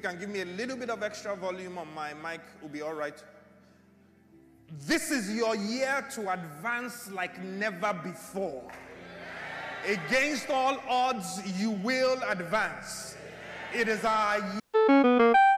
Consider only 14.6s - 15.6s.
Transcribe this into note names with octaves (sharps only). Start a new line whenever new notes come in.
A4
C#4
B3
A#3
G5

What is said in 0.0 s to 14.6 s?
you can give me a little bit of extra volume on my mic, it will be all right. This is your year to advance like never before. Against all odds, you will advance. It is our